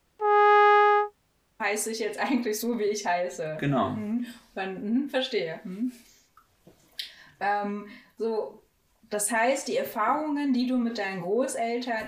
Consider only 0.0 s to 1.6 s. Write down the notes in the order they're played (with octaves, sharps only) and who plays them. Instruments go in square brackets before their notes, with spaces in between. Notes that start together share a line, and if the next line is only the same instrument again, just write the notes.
[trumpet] G#4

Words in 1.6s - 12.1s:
heiße ich jetzt eigentlich so, wie ich heiße. Genau. Mhm. Man, mhm, verstehe. Mhm. Ähm, so, das heißt, die Erfahrungen, die du mit deinen Großeltern